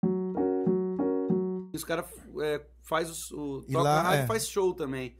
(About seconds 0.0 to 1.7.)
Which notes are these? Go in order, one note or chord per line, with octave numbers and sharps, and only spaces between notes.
F#3
C#4 F#4 A#4
F#3
C#4 F#4 A#4
F#3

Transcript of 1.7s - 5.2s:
Os caras é, faz os- o... E Toca lá, na rádio é. e faz show também.